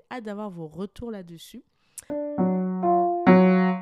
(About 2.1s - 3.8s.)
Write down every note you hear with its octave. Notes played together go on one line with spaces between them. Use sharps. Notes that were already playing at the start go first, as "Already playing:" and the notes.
Already playing: D4
F#3
F4
F#3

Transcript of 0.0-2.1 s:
retours là-dessus.